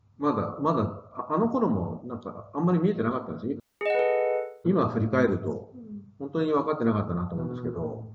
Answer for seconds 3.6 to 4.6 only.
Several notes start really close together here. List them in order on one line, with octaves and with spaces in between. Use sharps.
G#4 D#5 F#5 B4 A4